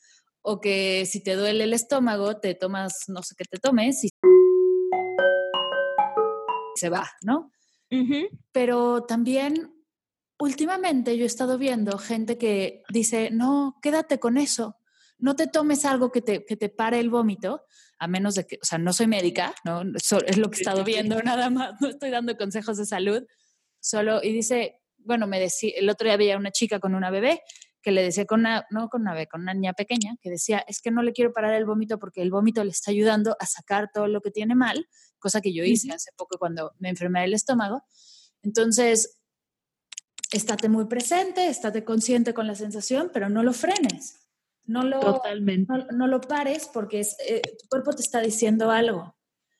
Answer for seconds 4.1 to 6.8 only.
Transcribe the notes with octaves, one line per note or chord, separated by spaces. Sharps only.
F#4
F#5
C#5
C6
C#5
G#5
A4
B5